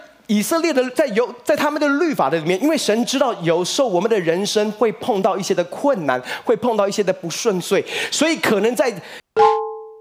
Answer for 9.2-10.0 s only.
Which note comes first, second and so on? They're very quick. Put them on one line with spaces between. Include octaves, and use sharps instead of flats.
A4 G#5 C6 A5